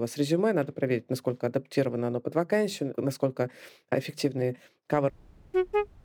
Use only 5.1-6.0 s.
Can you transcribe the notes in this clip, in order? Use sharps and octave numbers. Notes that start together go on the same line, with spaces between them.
F#4
G#4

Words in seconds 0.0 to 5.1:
у вас резюме, надо проверить, насколько адаптировано оно под вакансию, насколько эффективный cover